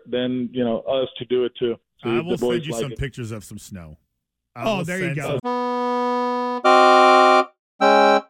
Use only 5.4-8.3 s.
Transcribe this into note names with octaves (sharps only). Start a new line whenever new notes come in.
B3
C4 F#4 D#5 D6 F6
G#3 C#4 G5 E6